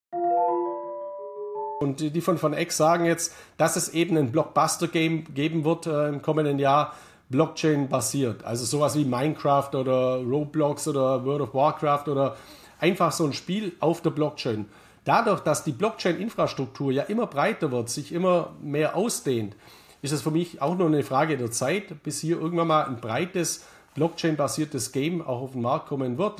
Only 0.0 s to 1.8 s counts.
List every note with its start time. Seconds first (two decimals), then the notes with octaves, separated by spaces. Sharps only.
0.13 F4 F5
0.24 F5
0.30 B4
0.37 A5
0.48 F4 B5
0.65 D5
0.83 D5
1.01 D5
1.19 G#4
1.36 G#4
1.55 D5 A5